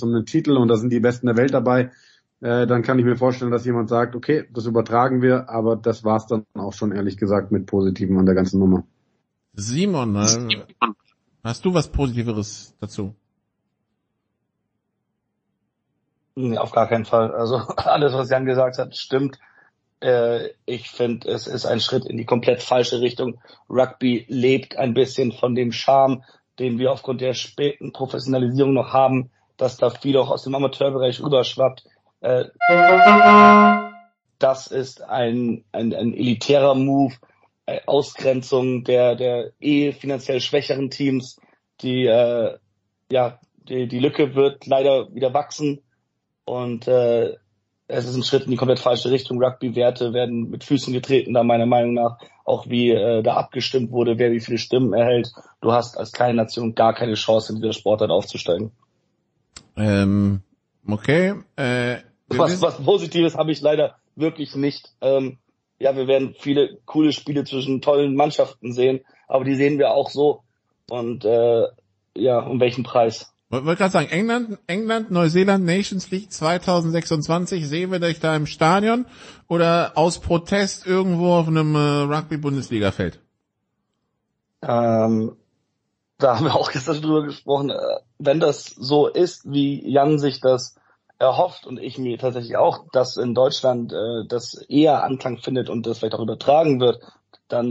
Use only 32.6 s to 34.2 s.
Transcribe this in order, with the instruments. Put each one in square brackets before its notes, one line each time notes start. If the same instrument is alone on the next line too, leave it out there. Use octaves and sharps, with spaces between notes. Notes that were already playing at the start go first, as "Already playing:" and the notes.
Already playing: [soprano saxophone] F5
[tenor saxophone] F3
F#3
G#3
G#3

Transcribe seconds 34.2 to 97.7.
das ist ein, ein, ein elitärer Move, äh, Ausgrenzung der, der eh finanziell schwächeren Teams. Die, äh, ja, die, die Lücke wird leider wieder wachsen und äh, es ist ein Schritt in die komplett falsche Richtung. Rugby-Werte werden mit Füßen getreten, da meiner Meinung nach, auch wie äh, da abgestimmt wurde, wer wie viele Stimmen erhält. Du hast als kleine Nation gar keine Chance, in dieser Sportart aufzusteigen. Ähm, okay. Äh, was, was Positives habe ich leider wirklich nicht. Ähm, ja, wir werden viele coole Spiele zwischen tollen Mannschaften sehen, aber die sehen wir auch so. Und äh, ja, um welchen Preis? Wollte gerade sagen, England, England, Neuseeland, Nations League 2026, sehen wir dich da im Stadion oder aus Protest irgendwo auf einem äh, Rugby-Bundesliga-Feld? Ähm, da haben wir auch gestern drüber gesprochen. Äh, wenn das so ist, wie Jan sich das erhofft und ich mir tatsächlich auch, dass in Deutschland äh, das eher Anklang findet und das vielleicht auch übertragen wird, dann